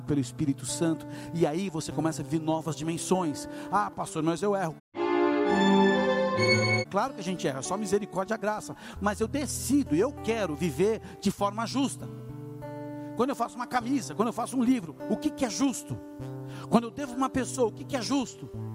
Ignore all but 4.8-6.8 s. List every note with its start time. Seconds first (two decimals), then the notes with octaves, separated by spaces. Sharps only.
4.96 D4 F4 G#4
5.49 E2 G3 A5 A6
5.93 C5
6.34 A2 F#4 C5 C#7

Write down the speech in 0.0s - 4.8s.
pelo Espírito Santo. E aí você começa a viver novas dimensões. Ah, pastor, mas eu erro.